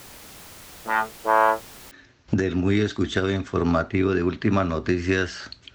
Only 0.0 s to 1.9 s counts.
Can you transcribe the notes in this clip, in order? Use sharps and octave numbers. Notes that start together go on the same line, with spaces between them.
A2
A2